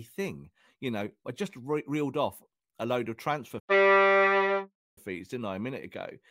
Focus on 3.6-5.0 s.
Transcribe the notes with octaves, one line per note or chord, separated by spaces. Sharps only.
G3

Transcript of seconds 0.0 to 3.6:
thing. You know, I just re- reeled off a load of transfer